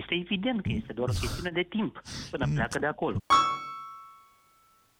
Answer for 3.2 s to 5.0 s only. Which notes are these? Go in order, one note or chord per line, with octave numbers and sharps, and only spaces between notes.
C#6 E6